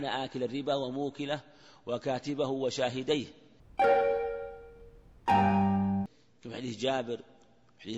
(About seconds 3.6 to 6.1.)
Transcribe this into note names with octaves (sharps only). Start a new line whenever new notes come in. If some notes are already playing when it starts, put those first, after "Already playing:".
A#4 C#5 G5
G2 G5 G#5 A#5